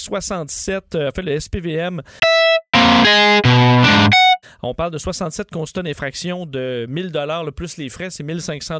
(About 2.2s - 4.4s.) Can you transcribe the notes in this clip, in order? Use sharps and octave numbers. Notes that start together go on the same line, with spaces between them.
E5
A#3 C4
G#4 D#5
B2
G#2 D4
F#5